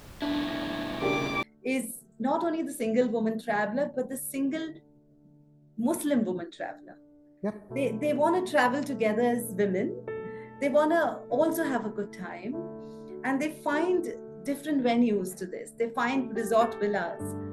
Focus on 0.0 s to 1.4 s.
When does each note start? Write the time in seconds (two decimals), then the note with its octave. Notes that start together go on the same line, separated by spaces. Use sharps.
0.22 G2 B2 D4 E4
1.02 C#3 D4 G4 A#4 D6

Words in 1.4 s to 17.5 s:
is not only the single woman traveler but the single muslim woman traveler. Yep. they, they want to travel together as women. They want to also have a good time. And they find different venues to this. They find resort villas